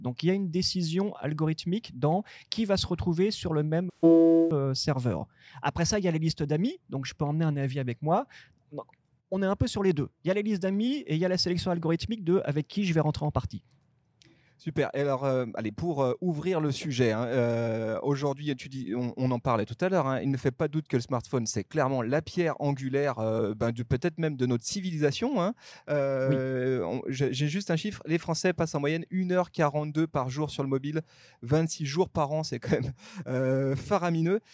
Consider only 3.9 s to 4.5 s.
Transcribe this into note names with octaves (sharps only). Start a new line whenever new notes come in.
E3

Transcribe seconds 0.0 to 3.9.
Donc il y a une décision algorithmique dans qui va se retrouver sur le même